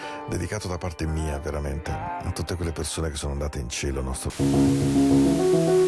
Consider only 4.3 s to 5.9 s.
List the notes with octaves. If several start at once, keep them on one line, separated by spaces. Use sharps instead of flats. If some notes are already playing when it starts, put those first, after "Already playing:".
C#2
C#2
C#2
C#2
C#3
C#2
E3
F#4
E3
F#4